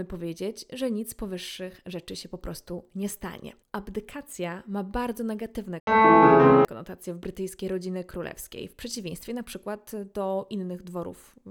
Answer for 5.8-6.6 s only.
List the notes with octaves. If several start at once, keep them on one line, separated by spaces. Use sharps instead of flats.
A3
E3
C#3
C4